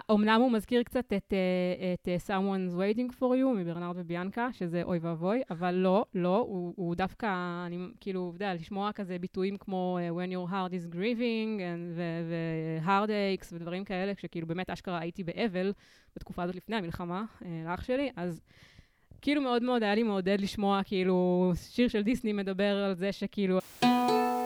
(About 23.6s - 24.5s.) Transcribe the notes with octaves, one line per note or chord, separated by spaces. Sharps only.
B3
A4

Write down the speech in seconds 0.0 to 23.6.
אמנם הוא מזכיר קצת את, אה, את uh, Someone's Waiting for You מברנרד וביאנקה, שזה אוי ואבוי, אבל לא, לא, הוא, הוא דווקא, אני כאילו, אתה יודע, לשמוע כזה ביטויים כמו When your heart is grieving ו-hard aches ודברים כאלה, כשכאילו באמת אשכרה הייתי באבל בתקופה הזאת לפני המלחמה, לאח שלי, אז... כאילו מאוד מאוד היה לי מעודד לשמוע, כאילו, שיר של דיסני מדבר על זה שכאילו